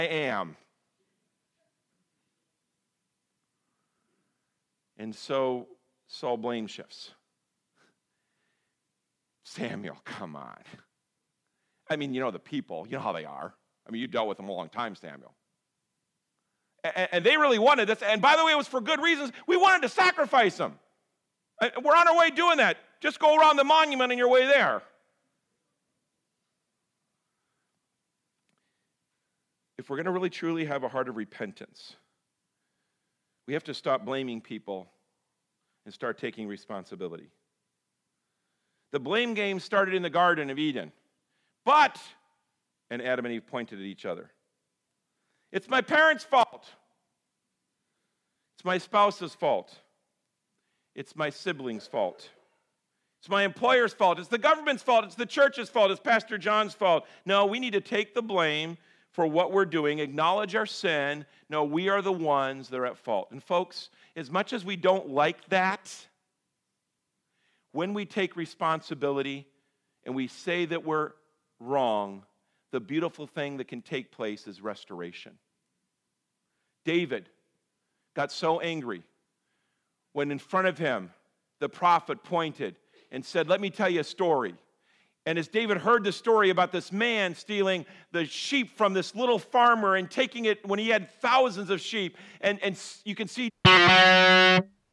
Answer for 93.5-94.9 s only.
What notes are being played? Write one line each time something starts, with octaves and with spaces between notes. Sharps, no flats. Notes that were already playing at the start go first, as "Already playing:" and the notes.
F#3
F3
F#3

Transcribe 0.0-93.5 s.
am? And so Saul blame shifts. Samuel, come on. I mean, you know the people, you know how they are. I mean, you dealt with them a long time, Samuel. And they really wanted this. And by the way, it was for good reasons. We wanted to sacrifice them. Uh, we're on our way doing that. Just go around the monument on your way there. If we're going to really truly have a heart of repentance, we have to stop blaming people and start taking responsibility. The blame game started in the Garden of Eden. But, and Adam and Eve pointed at each other. It's my parents' fault. It's my spouse's fault. It's my siblings' fault. It's my employer's fault. It's the government's fault. It's the church's fault. It's Pastor John's fault. No, we need to take the blame for what we're doing, acknowledge our sin. No, we are the ones that are at fault. And folks, as much as we don't like that, when we take responsibility and we say that we're wrong, the beautiful thing that can take place is restoration. David got so angry when in front of him the prophet pointed and said, Let me tell you a story. And as David heard the story about this man stealing the sheep from this little farmer and taking it when he had thousands of sheep, and, and you can see